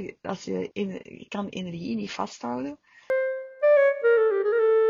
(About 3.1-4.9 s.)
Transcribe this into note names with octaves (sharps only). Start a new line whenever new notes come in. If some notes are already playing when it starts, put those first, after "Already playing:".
Already playing: C5
D5
C#5
A#4
A4
G4
G#4
A#4
A4